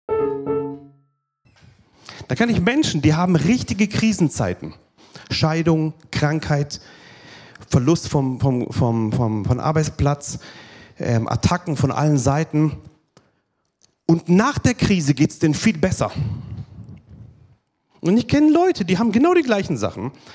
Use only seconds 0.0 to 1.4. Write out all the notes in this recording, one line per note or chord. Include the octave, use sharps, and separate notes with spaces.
A4
C#3 G#4
C#3 A4